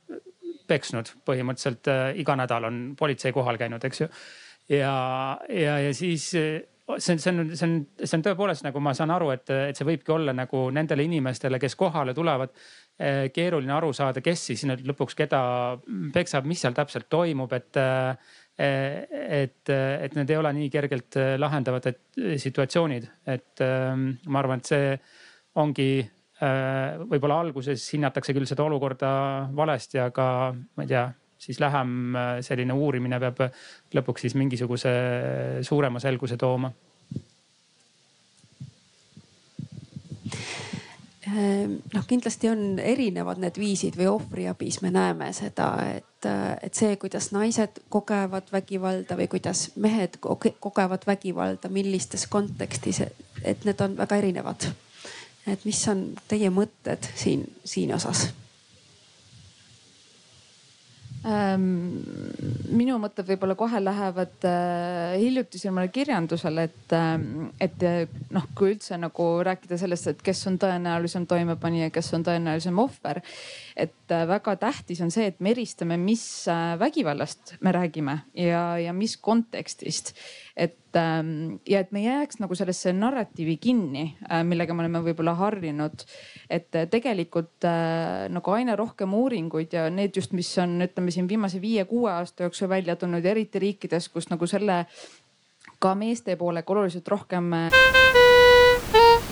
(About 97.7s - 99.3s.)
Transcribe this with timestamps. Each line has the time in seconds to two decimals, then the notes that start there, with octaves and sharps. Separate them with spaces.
97.73 C5
97.94 C5
98.15 B4
98.94 A4
98.99 A#4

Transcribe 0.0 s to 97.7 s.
peksnud põhimõtteliselt iga nädal on politsei kohal käinud, eks ju. ja, ja, ja siis see on, see on, see on, see on tõepoolest nagu ma saan aru, et, et see võibki olla nagu nendele inimestele, kes kohale tulevad keeruline aru saada, kes siis nüüd lõpuks keda peksab, mis seal täpselt toimub, et eh, et, et need ei ole nii kergelt lahendavad situatsioonid, et ma arvan, et see ongi võib-olla alguses hinnatakse küll seda olukorda valesti, aga ma ei tea, siis lähem selline uurimine peab lõpuks siis mingisuguse suurema selguse tooma. Ehm, noh, kindlasti on erinevad need viisid või ohvriabis me näeme seda, et, et see, kuidas naised kogevad vägivalda või kuidas mehed kogevad vägivalda, millistes kontekstis, et need on väga erinevad. et mis on teie mõtted siin, siin osas? Ähm,? minu mõtted võib-olla kohe lähevad äh, hiljutisemale kirjandusele, et äh,, et noh, kui üldse nagu rääkida sellest, et kes on tõenäolisem toimepanija, kes on tõenäolisem ohver. et äh, väga tähtis on see, et me eristame, mis äh, vägivallast me räägime ja, ja mis kontekstist. Et ähm, ja et me ei jääks nagu sellesse narratiivi kinni, äh, millega me oleme võib-olla harjunud. et tegelikult nagu aina rohkem uuringuid ja need just, mis on, ütleme siin viimase viie-kuue aasta jooksul välja tulnud, eriti riikides, kus nagu selle ka meeste poolega oluliselt rohkem